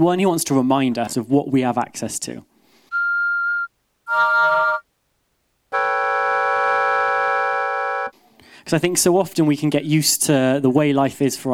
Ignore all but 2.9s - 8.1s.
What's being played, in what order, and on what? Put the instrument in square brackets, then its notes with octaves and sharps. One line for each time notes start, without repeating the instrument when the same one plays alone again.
[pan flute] F6
[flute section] D#5 A#5 D6 F6
[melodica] A4 B4 C#5 G5